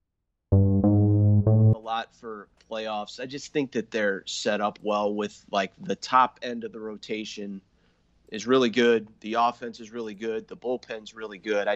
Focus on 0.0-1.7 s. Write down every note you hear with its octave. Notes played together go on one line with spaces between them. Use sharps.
G2
G#2
A2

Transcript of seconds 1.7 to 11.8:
a lot for playoffs. I just think that they're set up well with like the top end of the rotation is really good. The offense is really good. The bullpen's really good. I